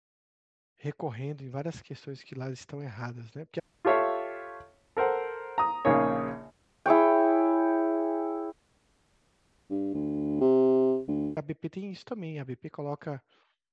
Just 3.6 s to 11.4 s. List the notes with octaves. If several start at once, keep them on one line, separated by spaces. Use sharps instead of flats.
F4 G4 A4 C#5 E5 F5
A4 A#4 C5 F#5
A#5 D#6
A#1 C#3 A#3 D#4 G#4 C#5
E4 G#4 C#5 G5
G2
D2
C3
D2